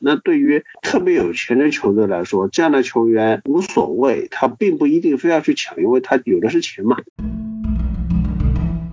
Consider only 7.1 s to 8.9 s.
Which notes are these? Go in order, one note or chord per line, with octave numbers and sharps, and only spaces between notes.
A3
A3
A3
G3
F3
D3
D3
D3
E3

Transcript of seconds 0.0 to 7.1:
那对于特别有钱的球队来说，这样的球员无所谓，他并不一定非要去抢，因为他有的是钱嘛。